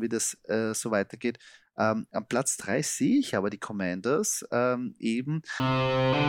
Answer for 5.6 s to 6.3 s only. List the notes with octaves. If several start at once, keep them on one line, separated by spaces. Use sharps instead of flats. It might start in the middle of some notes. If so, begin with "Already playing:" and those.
Already playing: C3
D3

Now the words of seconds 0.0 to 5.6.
wie das äh, so weitergeht. Ähm, am Platz drei sehe ich aber die Commanders ähm, eben,